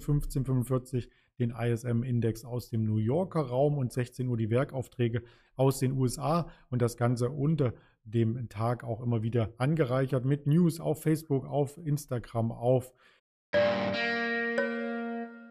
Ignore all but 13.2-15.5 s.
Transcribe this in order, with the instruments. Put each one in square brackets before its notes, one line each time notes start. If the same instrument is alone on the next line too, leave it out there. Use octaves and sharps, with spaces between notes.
[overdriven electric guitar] G2 A#2 [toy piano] D5
[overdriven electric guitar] A#3
[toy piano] C#5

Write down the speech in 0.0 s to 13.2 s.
1545 den ISM-Index aus dem New Yorker Raum und 16 Uhr die Werkaufträge aus den USA und das Ganze unter dem Tag auch immer wieder angereichert mit News auf Facebook, auf Instagram, auf